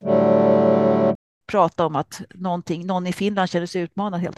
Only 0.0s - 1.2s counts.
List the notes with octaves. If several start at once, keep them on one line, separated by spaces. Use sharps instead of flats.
A2 D3 F#3 G3 A3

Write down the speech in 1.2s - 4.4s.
prata om att någonting, någon i Finland känner sig utmanad helt